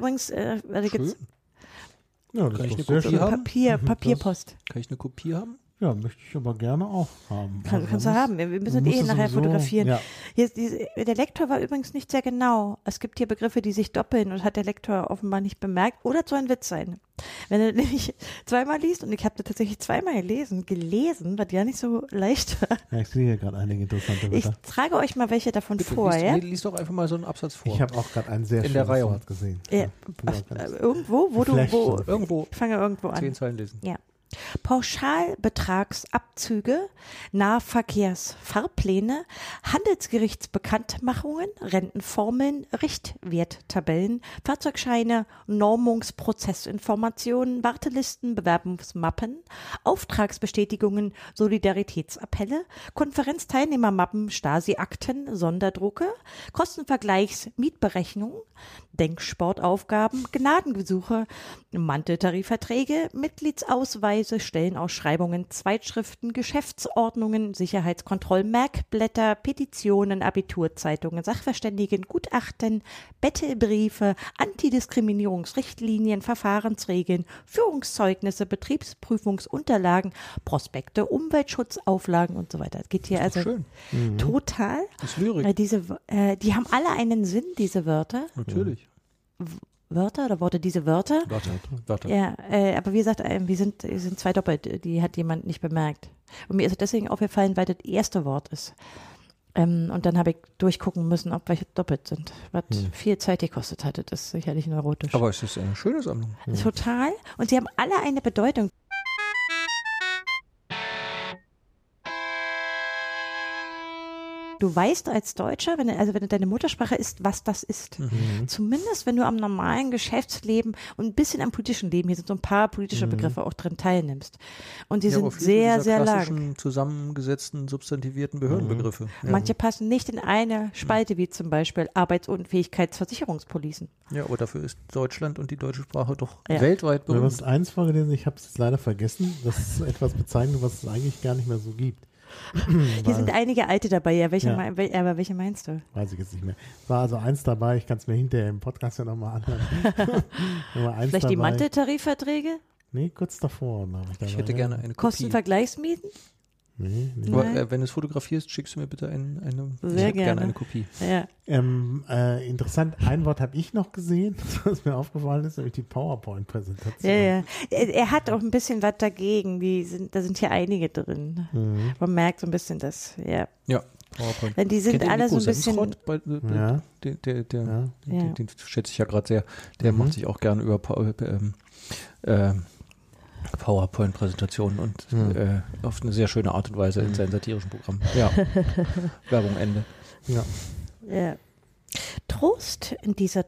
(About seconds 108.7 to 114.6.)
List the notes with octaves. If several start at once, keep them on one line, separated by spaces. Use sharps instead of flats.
G5
C6
G#4
B5
E4
A#5
A5
F#4
C6
F#3 A3
E4 C5 G#5